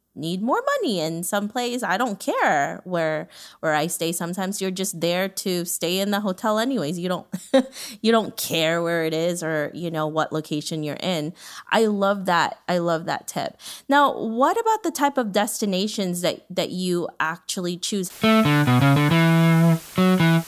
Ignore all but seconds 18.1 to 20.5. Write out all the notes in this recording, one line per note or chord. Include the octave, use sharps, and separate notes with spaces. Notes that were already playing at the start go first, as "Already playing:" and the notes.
A3
D3
B2
C#3
D3
E3
F#3
E3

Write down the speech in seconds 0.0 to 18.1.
need more money in some place i don't care where where i stay. Sometimes you're just there to stay in the hotel anyways. You don't you don't care where it is or you know what location you're in. I love that i love that tip. Now what about the type of destinations that that you actually choose?